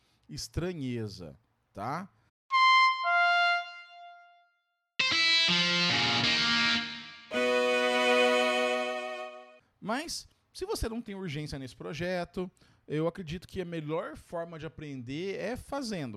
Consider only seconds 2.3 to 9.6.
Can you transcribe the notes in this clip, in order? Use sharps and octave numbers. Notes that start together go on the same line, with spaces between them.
C6
F5
C5
E4
F3
A#2 C#3
A#3 D#4
B3 F#4 B4 D#5